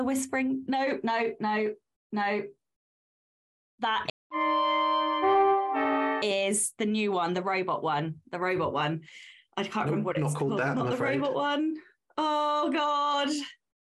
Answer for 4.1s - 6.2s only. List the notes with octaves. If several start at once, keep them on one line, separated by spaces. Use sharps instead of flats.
D#4 D5 C6
G4
C#4 G4 A4 D#5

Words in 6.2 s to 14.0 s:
is the new one, the robot one, the robot one. I can't No, remember what not it's called called. that, I'm not the afraid. robot one. Oh God,